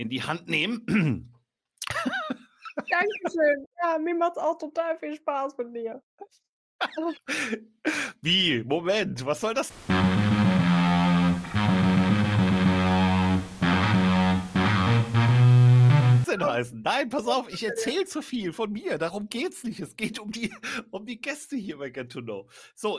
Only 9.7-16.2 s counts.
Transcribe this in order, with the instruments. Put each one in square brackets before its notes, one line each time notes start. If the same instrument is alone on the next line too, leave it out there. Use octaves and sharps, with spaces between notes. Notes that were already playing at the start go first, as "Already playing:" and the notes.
[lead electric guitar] F#2
F#2
G#2
G#2
F#2
F2
G#2
F#2
F#2
F#2
G#2
G#2
F#2
F#2
F#2
F2
F#2
G#2
F#2
F#2
G#2
F#2
A#2
A#2
B2
D3
B2